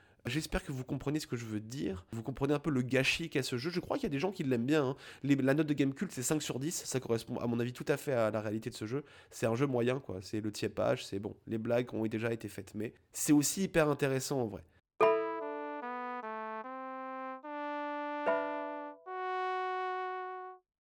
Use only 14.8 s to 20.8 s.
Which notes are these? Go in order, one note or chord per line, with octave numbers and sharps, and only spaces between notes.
E4 A4 E5 B5
D4
B3
A3
C4
D4
B4 E5 B5
F#4